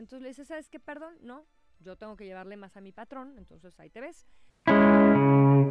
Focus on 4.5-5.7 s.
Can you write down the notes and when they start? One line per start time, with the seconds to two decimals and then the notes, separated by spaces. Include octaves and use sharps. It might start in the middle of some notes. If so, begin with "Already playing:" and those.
4.67 G#3 C#4 E4
5.15 C#3